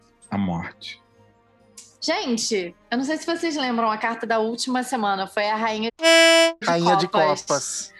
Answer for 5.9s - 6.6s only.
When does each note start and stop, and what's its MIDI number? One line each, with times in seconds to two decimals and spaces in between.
6.02 6.45 64